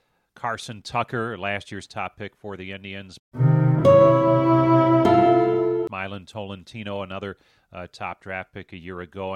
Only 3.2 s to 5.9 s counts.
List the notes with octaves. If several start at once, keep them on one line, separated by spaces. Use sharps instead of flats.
C3 D#3
C3 E4 C#5
F4 A4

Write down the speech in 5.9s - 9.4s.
Milan Tolentino, another uh, top draft pick a year ago.